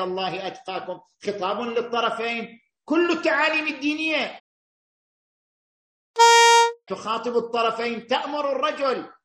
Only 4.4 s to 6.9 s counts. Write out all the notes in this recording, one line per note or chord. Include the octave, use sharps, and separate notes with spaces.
A#4